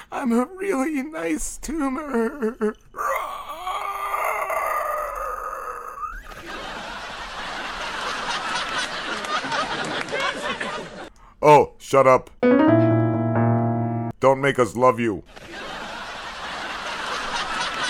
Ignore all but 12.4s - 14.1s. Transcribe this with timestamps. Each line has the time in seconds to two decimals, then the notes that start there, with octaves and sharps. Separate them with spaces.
12.43 B3
12.51 C#4
12.59 D#4
12.67 A#2 E4
12.91 A#2
13.13 A#2
13.35 A#2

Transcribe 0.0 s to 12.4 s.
I'm a really nice tumor. Oh, shut up.